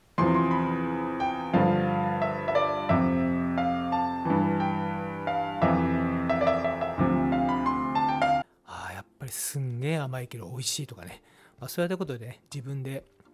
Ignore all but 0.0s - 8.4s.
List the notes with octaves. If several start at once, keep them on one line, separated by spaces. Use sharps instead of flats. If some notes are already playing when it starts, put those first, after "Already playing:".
E2 C3 F3 C6
C6
B5
G5
G2 D3 F3 F5
E5
E5
D5
F2 C3 F3 E5
F5
A5
G2 E3
G5
F5
F2 C3 E3 E5
E5
D5
E5
E5
E5
D2 C3 F3
F5
B5
C6
A5
G5
F5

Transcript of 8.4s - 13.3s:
ああ、やっぱりすんげえ甘いけど美味しいとかね、まあ、そういったことでね、自分で、